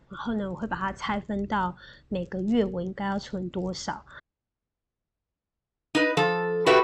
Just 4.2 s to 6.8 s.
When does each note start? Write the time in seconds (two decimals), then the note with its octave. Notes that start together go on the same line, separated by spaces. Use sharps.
5.95 D#4 B4
6.17 F3 A4
6.66 F#4 G4 A4 B4 E5